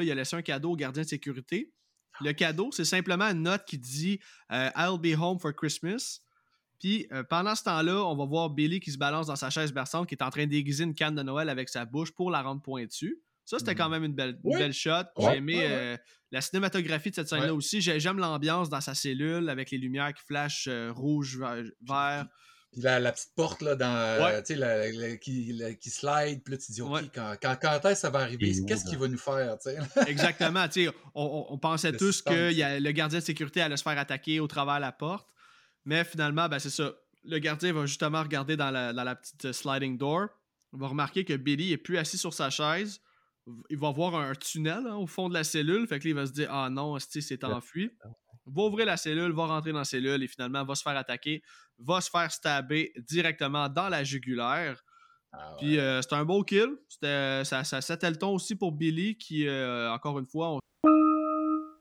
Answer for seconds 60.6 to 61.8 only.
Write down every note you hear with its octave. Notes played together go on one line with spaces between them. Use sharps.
D#4 D#5 D#6 E6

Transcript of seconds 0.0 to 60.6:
Il a laissé un cadeau au gardien de sécurité. Le cadeau, c'est simplement une note qui dit euh, I'll be home for Christmas. Puis euh, pendant ce temps-là, on va voir Billy qui se balance dans sa chaise berçante, qui est en train d'aiguiser une canne de Noël avec sa bouche pour la rendre pointue. Ça, c'était Mhm. quand même une belle, une Oui. belle shot. J'ai Ouais, aimé ouais, ouais. euh, la cinématographie de cette scène-là Ouais. aussi. J'ai- J'aime l'ambiance dans sa cellule avec les lumières qui flashent euh, rouge, vert. Puis la, la petite porte là, dans, euh, Ouais. tu sais, la- la- qui, la- qui slide, puis là, tu dis, OK, Ouais. quand, quand, quand est-ce que ça va arriver? Qu'est-ce qu'il va nous faire, tu sais? Exactement. tu sais, on, on- on pensait Le tous que y a- le gardien de sécurité allait se faire attaquer au travers de la porte. Mais finalement, ben, c'est ça. Le gardien va justement regarder dans la, dans la petite euh, sliding door. Il va remarquer que Billy est plus assis sur sa chaise. Il va voir un tunnel hein, au fond de la cellule. Fait que là, il va se dire Ah non, c'est enfui. Va ouvrir la cellule, va rentrer dans la cellule et finalement va se faire attaquer, va se faire stabber directement dans la jugulaire. Ah ouais. Puis euh, c'était un beau kill. C'était, ça, ça settait le ton aussi pour Billy, qui, euh, encore une fois, on